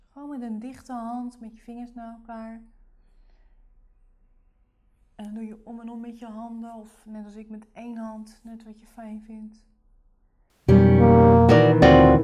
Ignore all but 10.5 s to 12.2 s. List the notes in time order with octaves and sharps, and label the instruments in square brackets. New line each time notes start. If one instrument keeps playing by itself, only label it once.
[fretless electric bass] F2 B2 F#3 [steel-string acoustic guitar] D#3 G3 C#4
[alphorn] A#3
[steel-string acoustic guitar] A#2 D#3 E3 [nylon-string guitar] F#4 A#4 D5
[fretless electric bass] D2 [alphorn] C4 [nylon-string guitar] F4 F#4 D5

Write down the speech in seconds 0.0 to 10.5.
Gewoon met een dichte hand, met je vingers naar elkaar. En dan doe je om en om met je handen, of net als ik met één hand, net wat je fijn vindt.